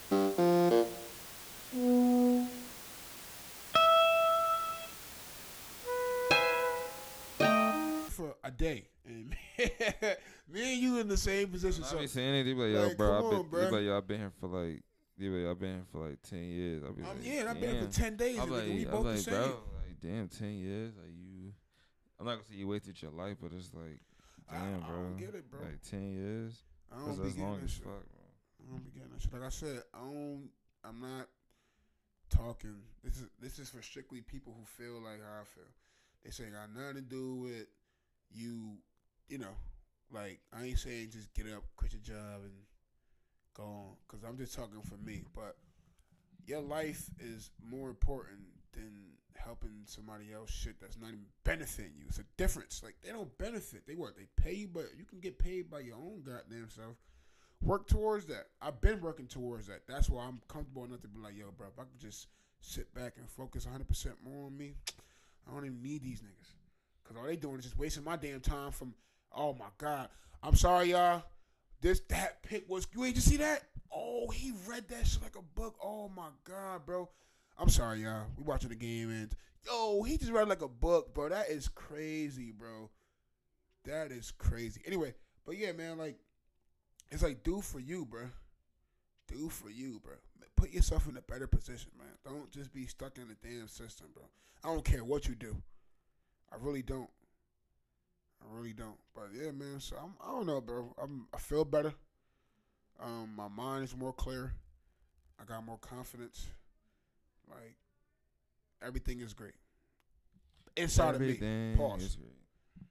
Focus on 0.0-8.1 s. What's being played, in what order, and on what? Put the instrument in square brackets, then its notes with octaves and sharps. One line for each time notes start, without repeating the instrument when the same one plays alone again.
[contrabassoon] G2
F3
A#2
[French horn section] B3
[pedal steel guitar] E5
[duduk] B4
[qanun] C5 E5 G#5
[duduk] A3 [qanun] D#5 G5 A#5
[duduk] D#4